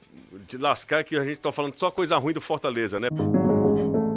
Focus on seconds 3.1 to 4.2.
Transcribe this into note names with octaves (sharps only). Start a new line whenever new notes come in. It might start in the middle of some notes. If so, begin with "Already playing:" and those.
Already playing: D#3
G#2
G#1 F#3
F#3
G#2 G#3
A1 G#3
A1
A3